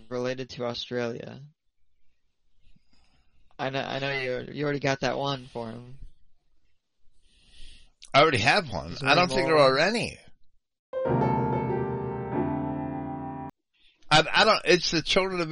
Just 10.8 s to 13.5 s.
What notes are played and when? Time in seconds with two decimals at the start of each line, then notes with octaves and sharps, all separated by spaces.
10.93 C5
11.05 E1 D2 C3 F3 A#3 A#4
11.21 A4
11.37 A#4
11.53 A4
11.69 G4
12.32 F2 D3 F3 A3